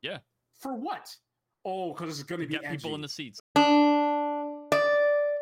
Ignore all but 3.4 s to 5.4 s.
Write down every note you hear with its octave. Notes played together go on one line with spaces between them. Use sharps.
D4
D5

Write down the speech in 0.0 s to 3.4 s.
Yeah. For what? Oh, because it's going to be get people in the seats.